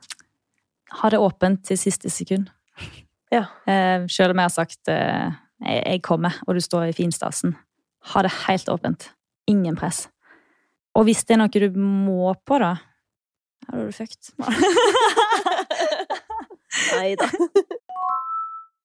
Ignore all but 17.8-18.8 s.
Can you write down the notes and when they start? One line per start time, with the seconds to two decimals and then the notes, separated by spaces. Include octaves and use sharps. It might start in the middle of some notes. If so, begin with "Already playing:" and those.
17.89 F#5
17.96 C#6
18.02 C6
18.09 E6